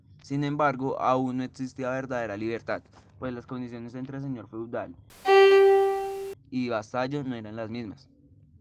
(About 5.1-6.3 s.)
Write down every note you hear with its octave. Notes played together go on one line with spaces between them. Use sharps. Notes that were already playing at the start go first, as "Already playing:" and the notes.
G4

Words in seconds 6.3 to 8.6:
y vasallo no eran las mismas